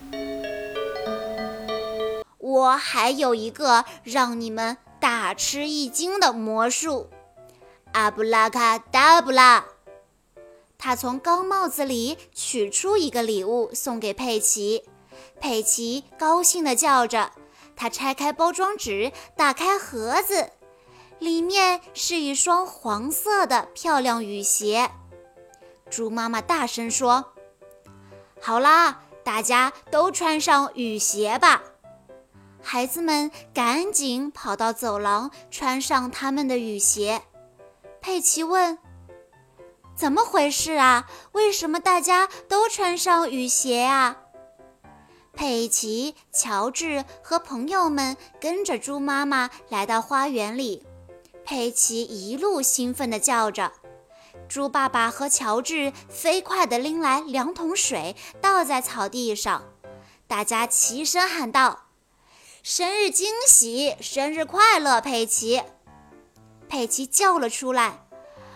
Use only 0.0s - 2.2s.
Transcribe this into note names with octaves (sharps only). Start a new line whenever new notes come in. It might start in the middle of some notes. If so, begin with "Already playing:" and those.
Already playing: C#4
G#4 E5
G#4 D#5
A4 C#5
F#5
A3 E5
A3 F#5
A4 E5
A4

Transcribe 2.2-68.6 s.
我还有一个让你们大吃一惊的魔术——阿布拉卡达布拉。”他从高帽子里取出一个礼物送给佩奇，佩奇高兴地叫着：“他拆开包装纸，打开盒子，里面是一双黄色的漂亮雨鞋。猪妈妈大声说：“好啦，大家都穿上雨鞋吧！”孩子们赶紧跑到走廊，穿上他们的雨鞋。佩奇问：“怎么回事啊？为什么大家都穿上雨鞋啊？”佩奇、乔治和朋友们跟着猪妈妈来到花园里。佩奇一路兴奋地叫着，猪爸爸和乔治飞快地拎来两桶水，倒在草地上。大家齐声喊道。生日惊喜！生日快乐，佩奇！佩奇叫了出来